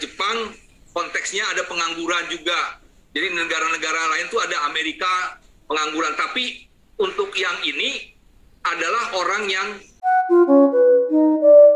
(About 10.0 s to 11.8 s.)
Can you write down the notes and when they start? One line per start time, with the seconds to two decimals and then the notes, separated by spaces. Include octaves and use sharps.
10.03 F#5
10.29 F4
10.47 C#4
10.72 B4
11.10 D#4
11.41 D5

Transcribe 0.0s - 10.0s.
Jepang konteksnya ada pengangguran juga. Jadi negara-negara lain tuh ada Amerika pengangguran, tapi untuk yang ini adalah orang yang